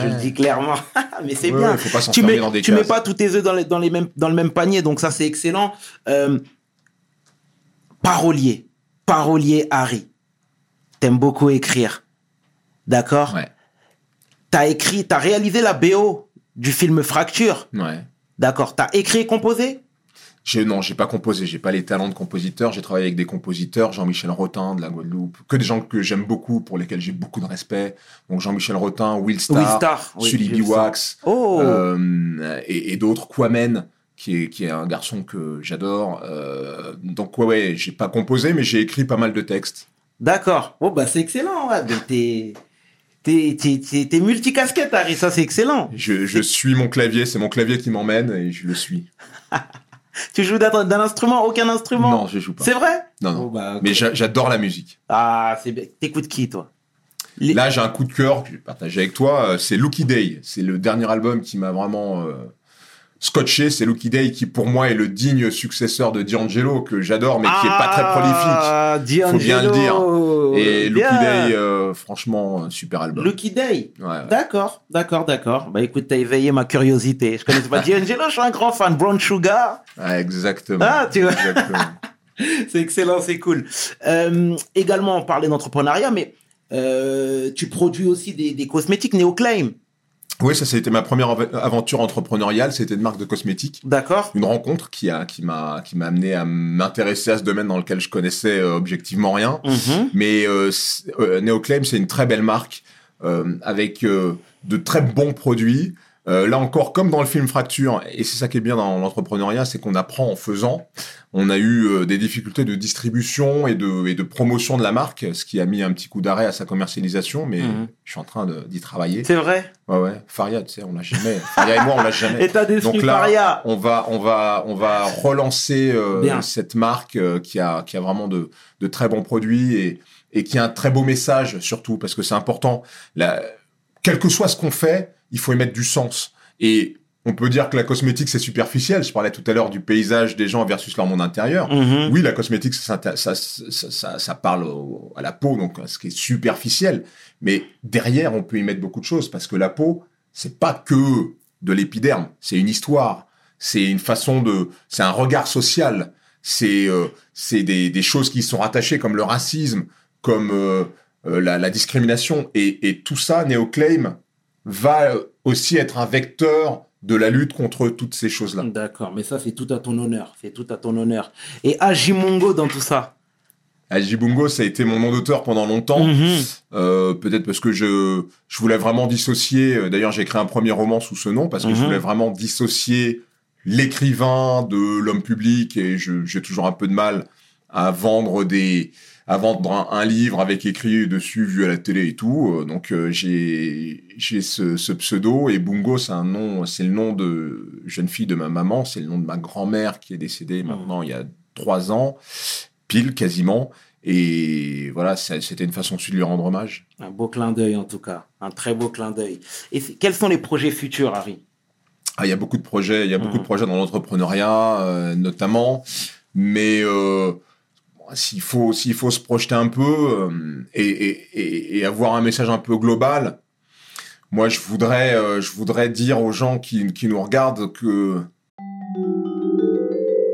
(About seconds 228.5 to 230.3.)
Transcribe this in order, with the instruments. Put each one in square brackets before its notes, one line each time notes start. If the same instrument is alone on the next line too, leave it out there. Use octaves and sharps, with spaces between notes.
[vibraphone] G3
F#3
F#4
E4
D#4 F#4
F#4
E4 G4
F#4 A4
G4 B4
A4 C5
G4 B4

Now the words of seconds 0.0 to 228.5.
je le dis clairement. Mais c'est Ouais, bien. faut pas tu mets, dans des tu mets pas tous tes œufs dans, les, dans, les mêmes, dans le même panier, donc ça c'est excellent. Euh, parolier, parolier Harry. T'aimes beaucoup écrire, d'accord? Ouais, T'as écrit, t'as réalisé la BO du film Fracture, ouais. d'accord? T'as écrit et composé? J'ai, non, j'ai pas composé, j'ai pas les talents de compositeur. J'ai travaillé avec des compositeurs, Jean-Michel Rotin de la Guadeloupe, que des gens que j'aime beaucoup, pour lesquels j'ai beaucoup de respect. Donc Jean-Michel Rotin, Will Star, Will oui, Sully. Biwax, Oh, euh, et, et d'autres, Kwamen, qui est, qui est un garçon que j'adore. Euh, donc ouais, ouais, j'ai pas composé, mais j'ai écrit pas mal de textes. d'accord. Oh bah c'est excellent. Ouais. Donc, t'es, t'es, t'es, t'es, t'es multicasquette, Harry. Ça c'est excellent. Je, je suis mon clavier, c'est mon clavier qui m'emmène et je le suis. Tu joues d'un, instrument, aucun instrument? Non, je joue pas. C'est vrai? Non, non. Oh, bah, Mais j'a- j'adore la musique. Ah, c'est bien. T'écoutes qui, toi? Les- Là, j'ai un coup de cœur que je vais partager avec toi. euh, C'est Lucky Day. C'est le dernier album qui m'a vraiment euh, scotché. C'est Lucky Day qui, pour moi, est le digne successeur de D'Angelo, que j'adore, mais qui est pas très prolifique. Ah, Faut bien le D'Angelo. Et Lucky Bien. Day, euh, franchement, un super album. Lucky Day. Ouais, ouais. D'accord, d'accord, d'accord. Bah écoute, t'as éveillé ma curiosité. Je connaissais pas D'Angelo, je suis un grand fan. Brown Sugar, Ouais, exactement. Ah, tu vois. C'est excellent, c'est cool. Euh, également, on parlait d'entrepreneuriat, mais euh, tu produis aussi des, des cosmétiques Neoclaim. Oui, ça, c'était ma première av- aventure entrepreneuriale. C'était une marque de cosmétiques. D'accord Une rencontre qui a, qui m'a, qui m'a amené à m'intéresser à ce domaine dans lequel je connaissais euh, objectivement rien. Mhm. Mais euh, euh, Neoclaim, c'est une très belle marque euh, avec euh, de très bons produits. Euh, là encore, comme dans le film Fracture, et c'est ça qui est bien dans l'entrepreneuriat, c'est qu'on apprend en faisant. On a eu euh, des difficultés de distribution et de, et de promotion de la marque, ce qui a mis un petit coup d'arrêt à sa commercialisation, mais Mhm. je suis en train d'y travailler. C'est vrai? Ouais, ouais. Faria, tu sais, on l'a jamais. Faria et moi, on l'a jamais. Et t'as déçu Donc là, Faria? on va, on va, on va relancer euh, cette marque euh, qui a, qui a vraiment de, de très bons produits et, et qui a un très beau message surtout parce que c'est important. Quel que soit ce qu'on fait, il faut y mettre du sens. Et on peut dire que la cosmétique c'est superficiel. Je parlais tout à l'heure du paysage des gens versus leur monde intérieur. Mhm. Oui, la cosmétique, ça, ça, ça, ça, parle au- à la peau, donc ce qui est superficiel. Mais derrière, on peut y mettre beaucoup de choses parce que la peau, c'est pas que de l'épiderme, c'est une histoire, c'est une façon de, c'est un regard social, c'est euh, c'est des, des choses qui sont rattachées comme le racisme, comme euh, euh, la, la discrimination et, et tout ça, Neoclaim va euh, aussi être un vecteur de la lutte contre toutes ces choses-là. D'accord, mais ça c'est tout à ton honneur, c'est tout à ton honneur. Et Ajimongo dans tout ça? Ajibungo, ça a été mon nom d'auteur pendant longtemps. Mhm. Euh, peut-être parce que je, je voulais vraiment dissocier. euh, D'ailleurs, j'ai écrit un premier roman sous ce nom parce que je Mhm. voulais vraiment dissocier l'écrivain de l'homme public et j'ai toujours un peu de mal à vendre des à vendre un, un livre avec écrit dessus vu à la télé et tout. Euh, Donc euh, j'ai j'ai ce, ce pseudo et Bungo c'est un nom c'est le nom de jeune fille de ma maman c'est le nom de ma grand-mère qui est décédée maintenant il y a trois ans pile quasiment et voilà c'était une façon aussi de lui rendre hommage. Un beau clin d'œil en tout cas, un très beau clin d'œil. Et quels sont les projets futurs, Harry? Ah, il y a beaucoup de projets, il y a beaucoup Mhm. de projets dans l'entrepreneuriat, euh, notamment. Mais euh, s'il faut, s'il faut se projeter un peu euh, et, et, et, avoir un message un peu global, moi, je voudrais, euh, je voudrais dire aux gens qui, qui nous regardent que,